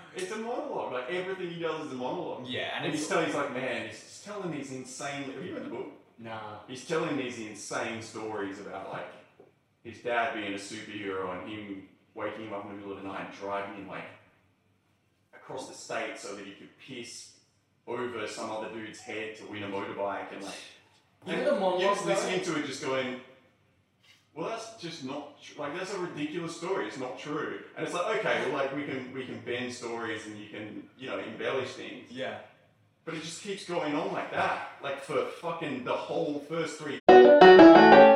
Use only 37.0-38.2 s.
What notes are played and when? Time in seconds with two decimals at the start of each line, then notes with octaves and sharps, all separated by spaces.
37.08 B3 F#4
37.24 D4
37.41 F#3 F#4
37.59 E3 E4
37.75 A3 F#4
37.92 C#4 G4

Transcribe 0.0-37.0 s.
It's a monologue. Like everything he does is a monologue. Yeah, and And he's it's telling, he's like, man, he's just telling these insane. Have you read the book? Nah. He's telling these insane stories about like his dad being a superhero and him waking him up in the middle of the night and driving him like across the state so that he could piss over some other dude's head to win a motorbike and like. You and know the monologue you're just listening to it, just going. Well, that's just not tr- like that's a ridiculous story. It's not true, and it's like okay, well, like we can we can bend stories and you can you know embellish things, yeah. but it just keeps going on like that, like for fucking the whole first three